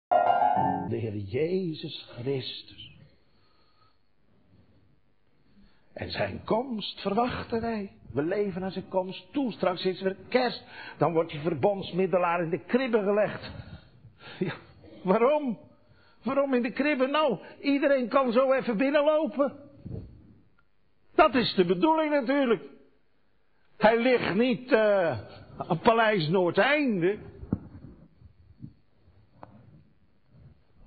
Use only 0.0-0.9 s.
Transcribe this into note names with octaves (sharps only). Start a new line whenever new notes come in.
D#5 F5
F5 G5
F#5 G#5
F#2 C#3 E3 G5 A5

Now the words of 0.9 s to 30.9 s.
de Heer Jezus Christus. En zijn komst verwachten wij. We leven naar zijn komst toe. Straks is weer kerst. Dan wordt die verbondsmiddelaar in de kribben gelegd. Ja, waarom? Waarom in de kribben? Nou, iedereen kan zo even binnenlopen. Dat is de bedoeling natuurlijk. Hij ligt niet uh, aan Paleis Noordeinde.